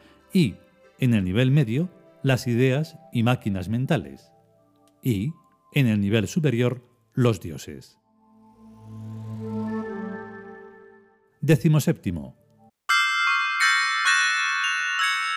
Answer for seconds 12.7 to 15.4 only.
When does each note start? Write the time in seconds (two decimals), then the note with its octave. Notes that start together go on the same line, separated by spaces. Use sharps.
12.89 D6 E6 F6 G6 C7
13.27 C#6
13.60 E6 G6 A6 A#6 C#7
14.05 C#6 F#6 G6 A6 A#6 E7
14.64 F7
14.99 E6 G#6 C#7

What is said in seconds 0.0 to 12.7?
Y, en el nivel medio, las ideas y máquinas mentales. Y, en el nivel superior, los dioses. Décimo séptimo.